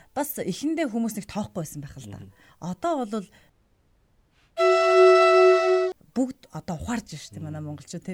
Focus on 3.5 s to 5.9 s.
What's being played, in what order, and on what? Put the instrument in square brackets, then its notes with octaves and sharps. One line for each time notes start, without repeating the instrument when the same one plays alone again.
[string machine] F#4 [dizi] E5